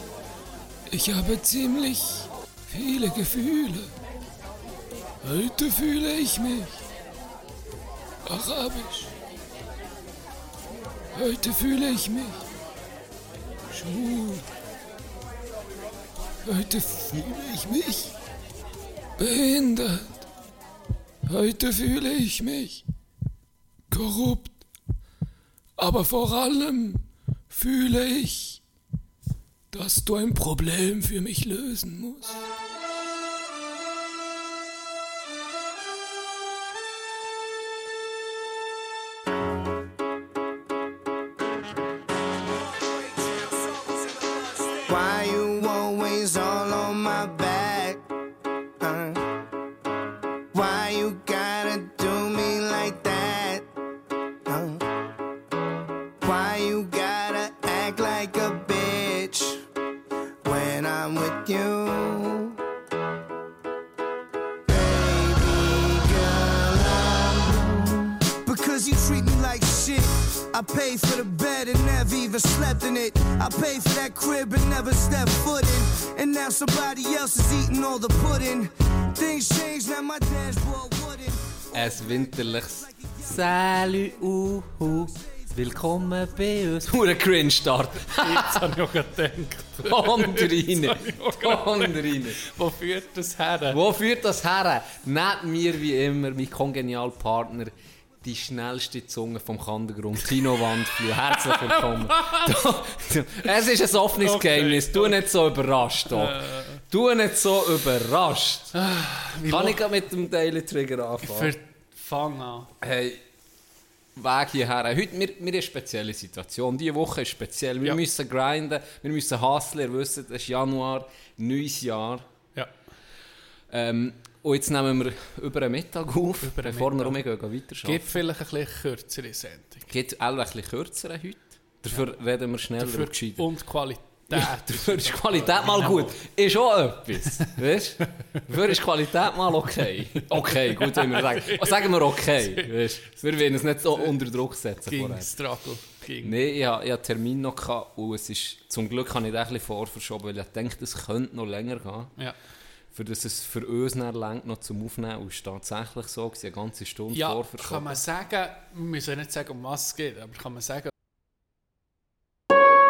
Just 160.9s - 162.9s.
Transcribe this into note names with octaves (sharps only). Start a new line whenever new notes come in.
C#5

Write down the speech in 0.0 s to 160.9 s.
Ich habe ziemlich viele Gefühle. Heute fühle ich mich arabisch. Heute fühle ich mich schwul. Heute fühle ich mich behindert. Heute fühle ich mich korrupt. Aber vor allem fühle ich, dass du ein Problem für mich lösen musst. Even slept in it. I pay for that crib and never stepped foot in. And now somebody else is eating all the pudding. Things change, now my dashboard wooden. Ein winterliches Salü, uhu. Willkommen bei uns. Hure cringe Start. Jetzt habe ich auch gedacht. Komm rein. Komm rein. Wo führt das her? Wo führt das her? Neben mir wie immer mein Kongenialpartner, die schnellste Zunge vom Kandergrund, Tino Wandflur. Herzlich willkommen. Es ist ein offenes Okay, Geheimnis. Du nicht so überrascht. Doch. Du nicht so überrascht. Kann ich mit dem Daily Trigger anfangen? Fang an. Hey, Weg hierher. Heute, wir, wir eine spezielle Situation. Diese Woche ist speziell. Wir Ja. müssen grinden, wir müssen hustlen. Ihr wisst, es ist Januar, neues Jahr. Ja. Ähm, und jetzt nehmen wir über den Mittag auf, Über bevor wir Mittag. rumgehen, gehen weiter Gibt vielleicht ein bisschen kürzere Sendung. Geht auch ein bisschen kürzer heute. Dafür reden wir schneller Dafür und gescheiter. und Qualität. Ja, dafür ist Qualität mal gut. Ist auch etwas. Weißt du? Dafür ist Qualität mal okay. Okay, gut, wenn wir sagen. Oh, sagen wir okay. Weißt? Wir wollen es nicht so unter Druck setzen. Ging vorher. Struggle. Ging. Nein, ich hatte ich hatte einen Termin noch gehabt und es ist, zum Glück habe ich den ein bisschen vorverschoben, weil ich dachte, es könnte noch länger gehen. Ja. Für das es für uns dann längt noch zum Aufnehmen. Und es ist tatsächlich so, eine ganze Stunde Ja, vorverschoben. kann man sagen, wir müssen nicht sagen, um was es geht, aber kann man sagen,